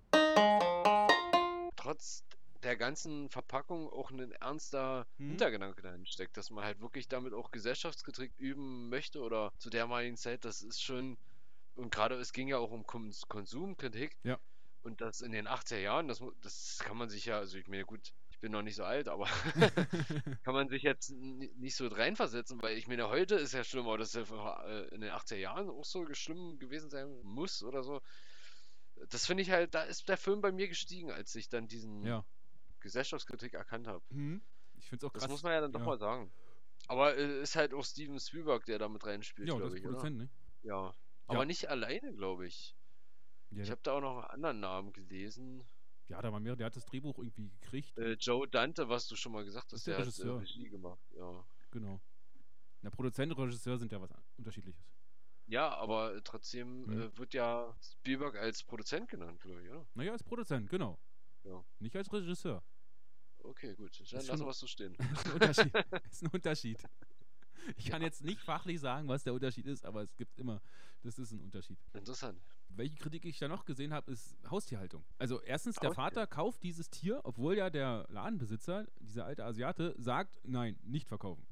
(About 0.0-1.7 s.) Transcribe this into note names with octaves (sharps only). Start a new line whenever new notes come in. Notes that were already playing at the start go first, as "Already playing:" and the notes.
D#4
G#3
F3
G#3
F4 A#5
F4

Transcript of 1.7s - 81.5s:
trotz der ganzen Verpackung auch ein ernster Mhm. Hintergedanke dahin steckt, dass man halt wirklich damit auch Gesellschaftskritik üben möchte oder zu dermaligen Zeit, das ist schon, und gerade es ging ja auch um Kons Konsumkritik Ja. und das in den 80er Jahren, das, das kann man sich ja, also ich meine, gut, ich bin noch nicht so alt, aber kann man sich jetzt nicht so reinversetzen, weil ich meine, heute ist ja schlimm, aber das ist ja äh, in den 80er Jahren auch so schlimm gewesen sein muss oder so. Das finde ich halt, da ist der Film bei mir gestiegen, als ich dann diesen ja. Gesellschaftskritik erkannt habe. Mhm. Ich finde es auch Das krass. muss man ja dann doch ja. mal sagen. Aber äh, ist halt auch Steven Spielberg, der da mit reinspielt, Ja, das glaube ich? Produzent, ne? Ja. Aber nicht alleine, glaube ich. Ja, Ich habe da auch noch einen anderen Namen gelesen. ja, da war mehr, der hat das Drehbuch irgendwie gekriegt. Äh, Joe Dante, was du schon mal gesagt hast, Ist der der hat äh, Regisseur. Regie gemacht. Ja. Genau. Der Produzent und Regisseur sind ja was Unterschiedliches. Ja, aber äh, trotzdem Mhm. äh, wird ja Spielberg als Produzent genannt, glaube ich, oder? Naja, als Produzent, genau. Ja. Nicht als Regisseur. Okay, gut. Dann lassen wir es so stehen. ist ein Unterschied. ist ein Unterschied. Ich kann jetzt nicht fachlich sagen, was der Unterschied ist, aber es gibt immer, das ist ein Unterschied. Interessant. Welche Kritik ich da noch gesehen habe, ist Haustierhaltung. Also erstens, der Haustier. Vater kauft dieses Tier, obwohl ja der Ladenbesitzer, dieser alte Asiate, sagt, nein, nicht verkaufen.